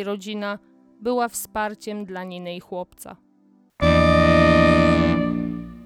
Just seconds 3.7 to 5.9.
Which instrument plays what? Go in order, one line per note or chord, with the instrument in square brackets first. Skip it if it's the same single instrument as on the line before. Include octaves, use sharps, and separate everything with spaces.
[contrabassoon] A#1 [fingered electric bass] E2 [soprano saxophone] D5 [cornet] D#5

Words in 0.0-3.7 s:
rodzina była wsparciem dla Niny i chłopca.